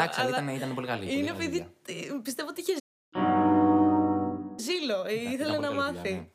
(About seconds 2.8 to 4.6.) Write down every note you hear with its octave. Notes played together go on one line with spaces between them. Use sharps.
G2 B2 F#3 D#4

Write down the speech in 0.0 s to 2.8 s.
Εντάξει, αλλά αλλά ήταν- ήταν πολύ καλή, πολύ Είναι καλή επειδή ε, πιστεύω ότι είχε